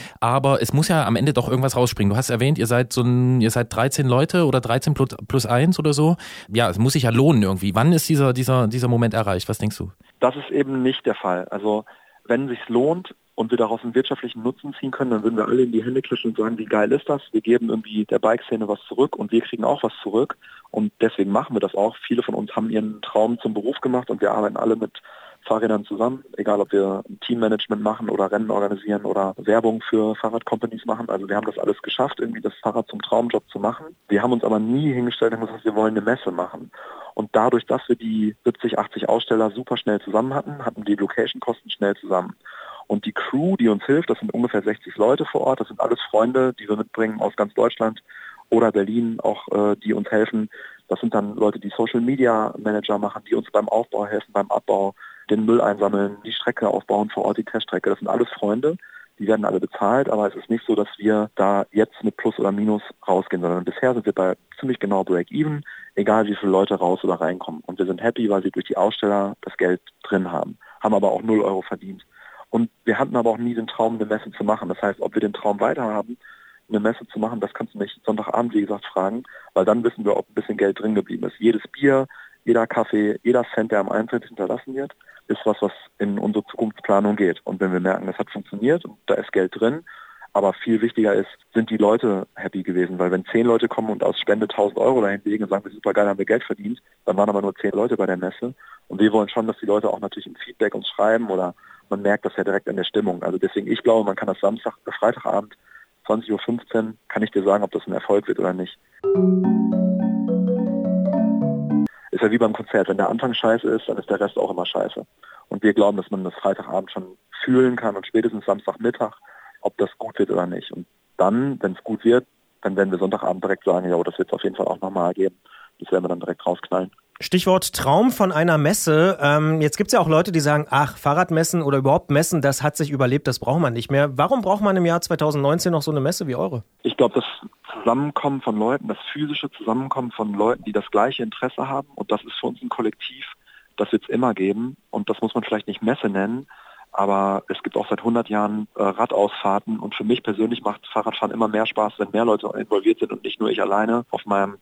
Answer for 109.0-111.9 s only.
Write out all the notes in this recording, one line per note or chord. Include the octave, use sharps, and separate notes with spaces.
G4
F#3 F#4
A3 C#4
F#3 C#5
A3 C#4
F#3 B4
B4
A3 C#4
C#5
F#3 C#5
D5
A3 C#4 E5
D3 E5
A3 D4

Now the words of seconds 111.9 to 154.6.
Ist ja wie beim Konzert. Wenn der Anfang scheiße ist, dann ist der Rest auch immer scheiße. Und wir glauben, dass man das Freitagabend schon fühlen kann und spätestens Samstagmittag, ob das gut wird oder nicht. Und dann, wenn es gut wird, dann werden wir Sonntagabend direkt sagen, ja, das wird es auf jeden Fall auch nochmal geben. Das werden wir dann direkt rausknallen. Stichwort Traum von einer Messe. Ähm, jetzt gibt es ja auch Leute, die sagen, ach, Fahrradmessen oder überhaupt Messen, das hat sich überlebt, das braucht man nicht mehr. Warum braucht man im Jahr 2019 noch so eine Messe wie eure? Ich glaube, das Zusammenkommen von Leuten, das physische Zusammenkommen von Leuten, die das gleiche Interesse haben, und das ist für uns ein Kollektiv, das wird es immer geben. Und das muss man vielleicht nicht Messe nennen, aber es gibt auch seit 100 Jahren äh, Radausfahrten und für mich persönlich macht Fahrradfahren immer mehr Spaß, wenn mehr Leute involviert sind und nicht nur ich alleine auf meinem